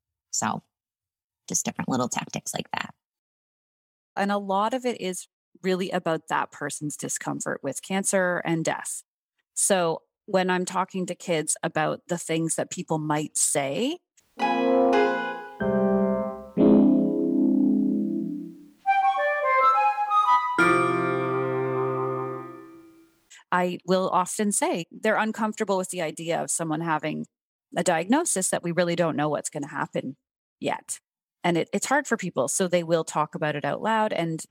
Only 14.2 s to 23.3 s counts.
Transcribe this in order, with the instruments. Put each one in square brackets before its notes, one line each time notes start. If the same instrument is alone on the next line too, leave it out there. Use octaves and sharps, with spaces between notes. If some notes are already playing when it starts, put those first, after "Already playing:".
[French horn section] F3 A#3 C4 [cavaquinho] G#5 B5
[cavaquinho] G#4 B4 C5
[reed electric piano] C2 G#3 G6 [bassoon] C3 [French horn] G3
[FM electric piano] F3 G#3 C4 D4 E4
[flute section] G5
C#6
D5
C5
E6
G#5
G#5
D#6
B5
[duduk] C3 [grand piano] F3 [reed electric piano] E4 D6 [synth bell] F6 D7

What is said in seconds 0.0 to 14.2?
So just different little tactics like that. And a lot of it is really about that person's discomfort with cancer and death. So when I'm talking to kids about the things that people might say,